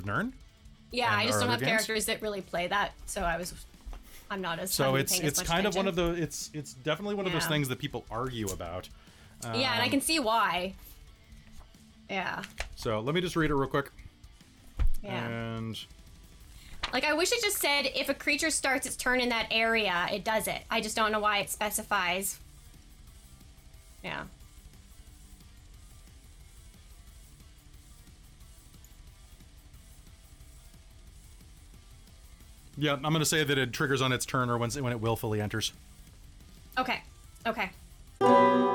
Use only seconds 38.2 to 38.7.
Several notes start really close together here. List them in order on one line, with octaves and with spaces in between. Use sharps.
G4 B4 B3 F#3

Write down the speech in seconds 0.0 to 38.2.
Nern. Yeah, I just don't have games? characters that really play that, so I was. I'm not as. So it's it's kind of one of the it's it's definitely one of those things that people argue about. Yeah, and I Um, can see why. Yeah. So let me just read it real quick. Yeah. And Like, I wish it just said if a creature starts its turn in that area, it does it. I just don't know why it specifies. Yeah. Yeah, I'm going to say that it triggers on its turn or when, when it willfully enters. Okay. Okay.